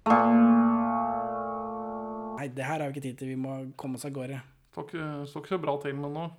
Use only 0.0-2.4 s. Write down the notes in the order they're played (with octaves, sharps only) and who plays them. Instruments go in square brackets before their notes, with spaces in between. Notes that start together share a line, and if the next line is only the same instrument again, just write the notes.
[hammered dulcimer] A#2 A3